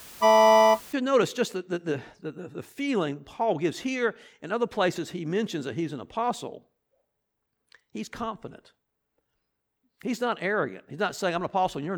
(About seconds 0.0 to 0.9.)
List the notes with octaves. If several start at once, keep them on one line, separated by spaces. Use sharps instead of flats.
A3 B5 D6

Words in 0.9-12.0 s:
you to notice just the, the, the, the, feeling Paul gives here and other places he mentions that he's an apostle. He's confident. He's not arrogant. He's not saying, I'm an apostle and you're